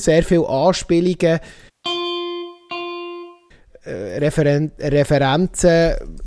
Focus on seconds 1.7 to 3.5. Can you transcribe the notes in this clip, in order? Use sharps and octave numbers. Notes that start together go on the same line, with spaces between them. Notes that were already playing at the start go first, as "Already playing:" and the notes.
F4
F4